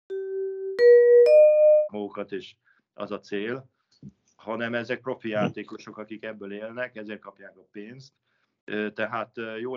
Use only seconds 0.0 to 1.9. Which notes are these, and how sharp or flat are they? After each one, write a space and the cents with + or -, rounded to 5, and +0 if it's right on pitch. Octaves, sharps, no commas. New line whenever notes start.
G4 -30
B4 -45
D#5 -40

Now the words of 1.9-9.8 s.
magukat, és az a cél, hanem ezek profi játékosok, akik ebből élnek, ezért kapják a pénzt. Tehát jó